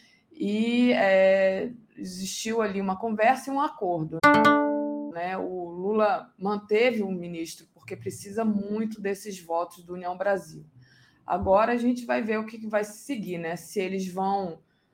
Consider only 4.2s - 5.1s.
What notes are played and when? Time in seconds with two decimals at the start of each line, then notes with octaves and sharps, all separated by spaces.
4.23 D4
4.34 A3
4.45 D4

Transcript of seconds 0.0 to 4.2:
e é, existiu ali uma conversa e um acordo.